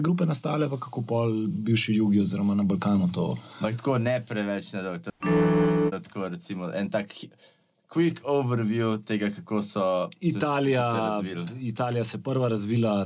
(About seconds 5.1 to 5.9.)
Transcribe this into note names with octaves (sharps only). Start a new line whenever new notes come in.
E3 F#3 D4 A4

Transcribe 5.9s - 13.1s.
je tako recimo en tak quick overview tega, kako so se- Italija, se razvili. Italija se je prva razvila